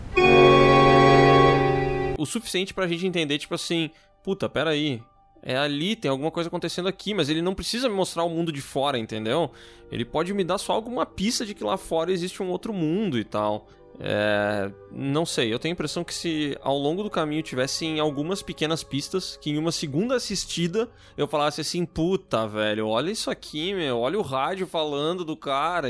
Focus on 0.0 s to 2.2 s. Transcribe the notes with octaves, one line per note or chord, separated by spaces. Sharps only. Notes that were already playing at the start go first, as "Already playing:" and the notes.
D#2 C#3 F#4 G4 C#6 D#7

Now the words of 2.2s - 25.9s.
o suficiente pra gente entender tipo assim puta pera aí é ali, tem alguma coisa acontecendo aqui, mas ele não precisa me mostrar o mundo de fora, entendeu? Ele pode me dar só alguma pista de que lá fora existe um outro mundo e tal. É, não sei, eu tenho a impressão que se ao longo do caminho tivessem algumas pequenas pistas, que em uma segunda assistida eu falasse assim, puta, velho, olha isso aqui, meu, olha o rádio falando do cara,